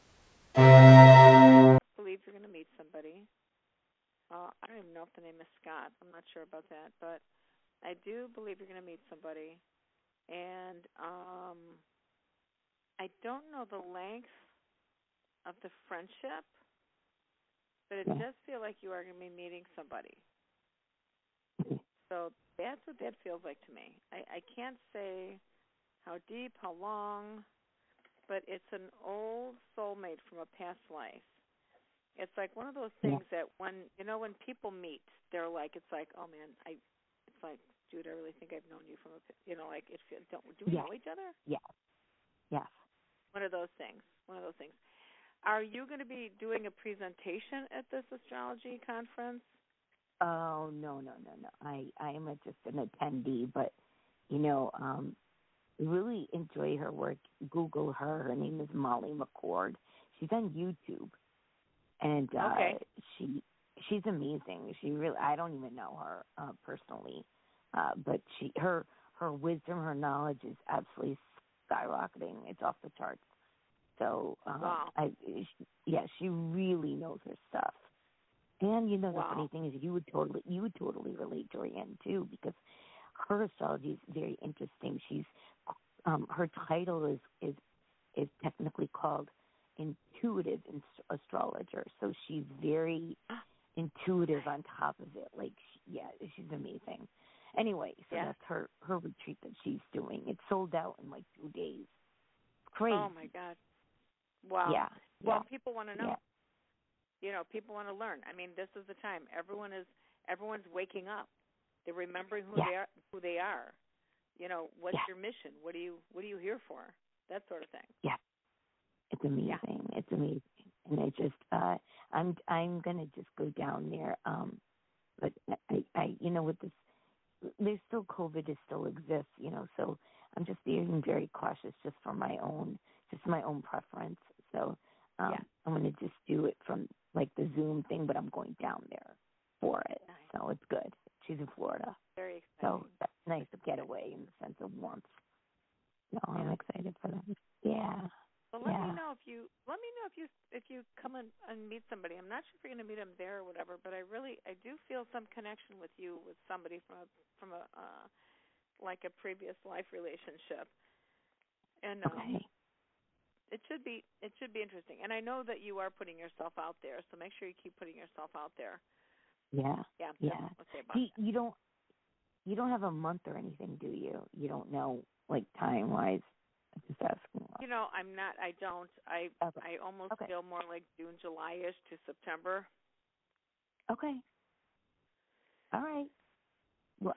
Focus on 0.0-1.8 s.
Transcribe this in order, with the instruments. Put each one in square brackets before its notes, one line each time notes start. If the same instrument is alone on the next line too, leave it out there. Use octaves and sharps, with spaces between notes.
[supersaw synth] C3 [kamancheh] E5 A#5